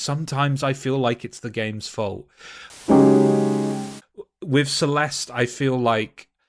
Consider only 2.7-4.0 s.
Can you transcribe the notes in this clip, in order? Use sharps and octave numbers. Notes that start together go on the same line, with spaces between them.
C#3 F#3 G#3 C#4 D#4 G4